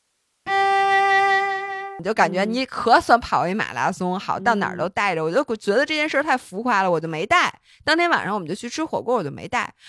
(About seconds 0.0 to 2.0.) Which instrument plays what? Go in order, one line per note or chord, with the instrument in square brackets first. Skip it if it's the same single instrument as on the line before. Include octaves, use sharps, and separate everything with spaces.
[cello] G4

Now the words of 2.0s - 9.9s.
就感觉嗯你可算跑一马拉松，好到哪儿都带着。我就觉得这件事太浮夸了，我就没带。当天晚上我们就去吃火锅，我就没带。